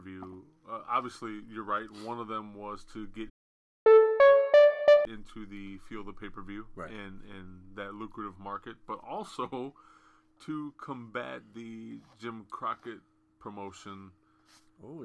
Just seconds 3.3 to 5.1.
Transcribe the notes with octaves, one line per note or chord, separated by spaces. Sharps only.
A4
C#5
D5
D5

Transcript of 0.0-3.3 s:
view, uh, obviously you're right. One of them was to get